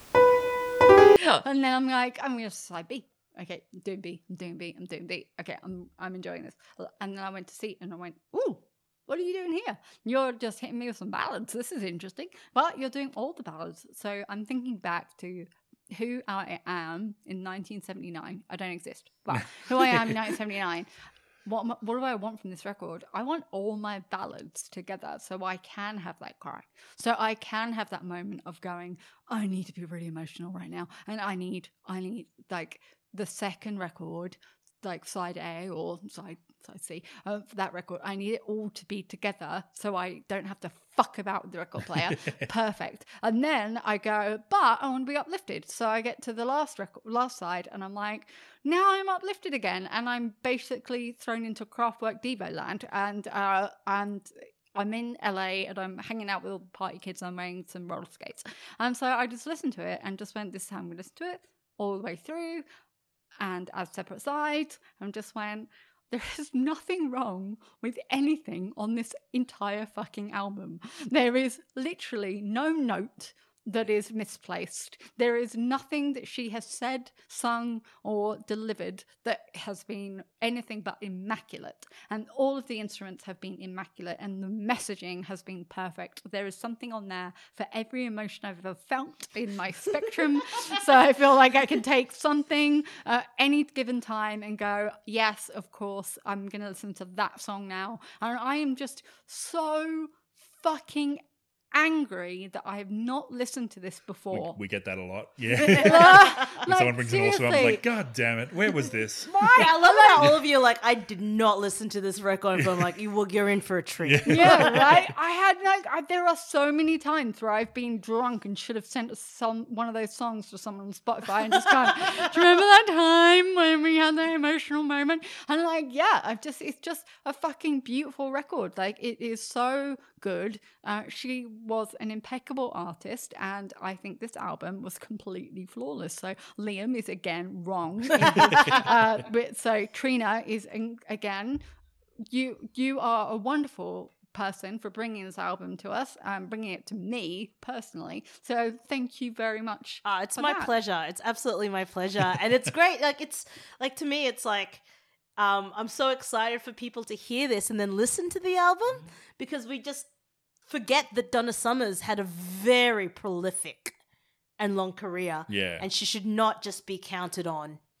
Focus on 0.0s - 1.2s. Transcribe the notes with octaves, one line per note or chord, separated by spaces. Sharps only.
B4
B4
G4
G#4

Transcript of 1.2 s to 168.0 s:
And then I'm like, I'm going to side B. Okay, I'm doing B. I'm doing B. I'm doing B. Okay, I'm I'm enjoying this. And then I went to C, and I went, ooh. What are you doing here? You're just hitting me with some ballads. This is interesting. But you're doing all the ballads. So I'm thinking back to who I am in 1979. I don't exist, but who I am in 1979. What, what do I want from this record? I want all my ballads together so I can have that cry. So I can have that moment of going, I need to be really emotional right now. And I need, I need like the second record, like side A or side side C for that record. I need it all to be together so I don't have to fuck about with the record player. Perfect. And then I go, but I want to be uplifted. So I get to the last record, last side, and I'm like, now I'm uplifted again, and I'm basically thrown into Kraftwerk Devo land, and uh, and. I'm in LA and I'm hanging out with all the party kids. I'm wearing some roller skates. And so I just listened to it and just went, this time I'm going to listen to it all the way through and as separate sides and just went there is nothing wrong with anything on this entire fucking album. There is literally no note that is misplaced. There is nothing that she has said, sung, or delivered that has been anything but immaculate. And all of the instruments have been immaculate, and the messaging has been perfect. There is something on there for every emotion I've ever felt in my spectrum. so I feel like I can take something at any given time and go, yes, of course, I'm going to listen to that song now. And I am just so fucking angry that I have not listened to this before. we get that a lot. Yeah. Ah, when someone brings it also up, I'm like, God damn it, where was this? Yeah, I love how all of you are like, I did not listen to this record, but I'm like, you, well, you're in for a treat. yeah, right. I had like I, there are so many times where I've been drunk and should have sent some one of those songs to someone on Spotify and just gone, "Do you remember that time when we had that emotional moment?" And like, yeah, I've just it's just a fucking beautiful record. Like it is so good. Uh, she was an impeccable artist, and I think this album was completely flawless. So Liam is again wrong. uh, but so Trina is in, again you you are a wonderful person for bringing this album to us and bringing it to me personally. So thank you very much. Ah, it's my that. pleasure. It's absolutely my pleasure. and it's great. Like it's like to me, it's like um, I'm so excited for people to hear this and then listen to the album because we just forget that Donna Summers had a very prolific and long career. Yeah. And she should not just be counted on